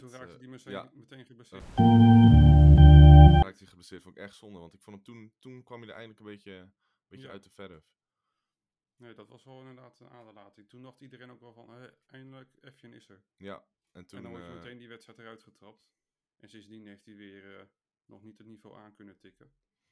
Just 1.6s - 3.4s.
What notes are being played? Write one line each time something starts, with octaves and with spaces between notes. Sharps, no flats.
A2 F3 A#3 G5
D2 D3 F3
D2 D3 F3 G5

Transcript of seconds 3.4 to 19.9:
raakte hij geblesseerd. Vond ik echt zonde. Want ik vond hem toen, toen kwam hij er eindelijk een beetje, een beetje Ja. uit de verf. Nee, dat was wel inderdaad een aderlating. Toen dacht iedereen ook wel van, hé, eindelijk, Efjen is er. Ja, en toen... en dan wordt je eh, meteen die wedstrijd eruit getrapt. En sindsdien heeft hij weer eh, nog niet het niveau aan kunnen tikken.